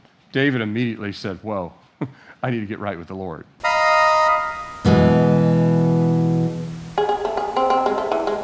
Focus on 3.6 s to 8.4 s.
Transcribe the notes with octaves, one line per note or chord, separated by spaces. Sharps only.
D#5 F5 A#5 B5 D#6
B2 E3 G#3
G#4
G#4
A3
G#4
C4
C4
G#3
A3
E3
G#3